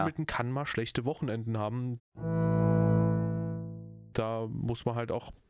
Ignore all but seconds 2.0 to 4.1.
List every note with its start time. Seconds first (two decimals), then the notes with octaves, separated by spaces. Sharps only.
2.18 A1 E3